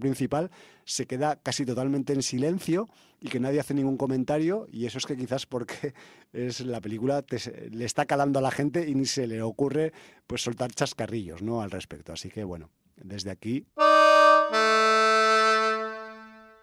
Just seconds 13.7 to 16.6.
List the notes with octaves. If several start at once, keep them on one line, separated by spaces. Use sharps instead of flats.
D#4 D5
A3